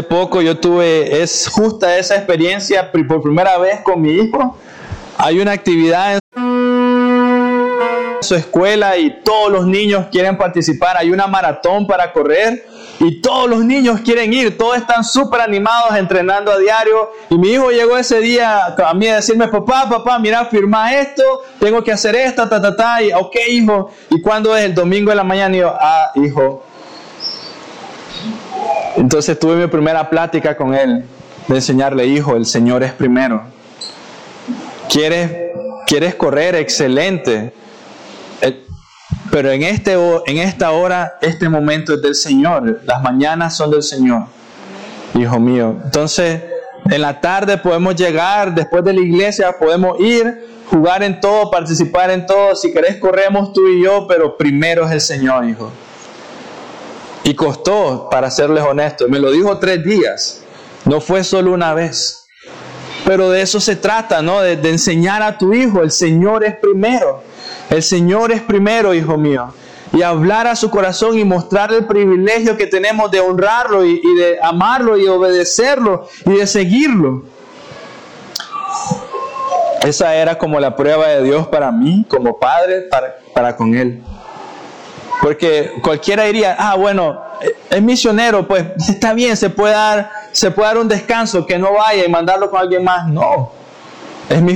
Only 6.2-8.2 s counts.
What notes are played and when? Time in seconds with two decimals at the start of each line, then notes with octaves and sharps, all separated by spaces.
6.37 B3 B4
7.78 A#3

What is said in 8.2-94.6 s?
su escuela y todos los niños quieren participar. Hay una maratón para correr y todos los niños quieren ir, todos están súper animados entrenando a diario. Y mi hijo llegó ese día a mí a decirme, papá, papá, mira, firma esto, tengo que hacer esto, ta, ta, ta. Y, ok, hijo. ¿Y cuando es el domingo de la mañana? Y yo, ah, hijo. Entonces tuve mi primera plática con él, de enseñarle, hijo, el Señor es primero. ¿Quieres, quieres correr? Excelente. Pero en, este, en esta hora, este momento es del Señor. Las mañanas son del Señor, hijo mío. Entonces, en la tarde podemos llegar, después de la iglesia podemos ir, jugar en todo, participar en todo. Si querés, corremos tú y yo, pero primero es el Señor, hijo. Y costó, para serles honesto, me lo dijo tres días, no fue solo una vez. Pero de eso se trata, ¿no? De, enseñar a tu hijo, el Señor es primero. El Señor es primero, hijo mío. Y hablar a su corazón y mostrar el privilegio que tenemos de honrarlo y, de amarlo y obedecerlo y de seguirlo. Esa era como la prueba de Dios para mí, como padre, para, para con Él. Porque cualquiera diría, ah, bueno, es misionero, pues está bien, se puede dar, se puede dar un descanso, que no vaya y mandarlo con alguien más. No, es mi